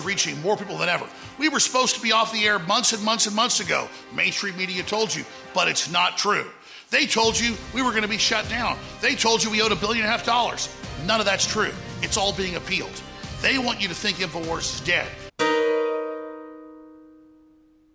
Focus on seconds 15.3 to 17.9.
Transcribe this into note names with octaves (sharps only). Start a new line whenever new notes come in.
D#4 A#4 B4 C#5 D#5